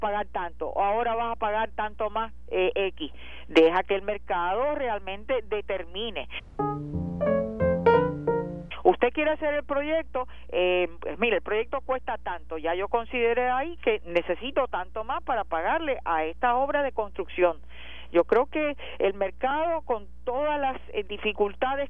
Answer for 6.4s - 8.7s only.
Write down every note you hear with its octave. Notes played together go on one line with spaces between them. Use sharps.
D3 G#4
F2
D5
A3 C#5
F2 C5
A#4
D3 B4
F3 A#4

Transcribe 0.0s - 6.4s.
pagar tanto o ahora vas a pagar tanto más eh, X? Deja que el mercado realmente determine.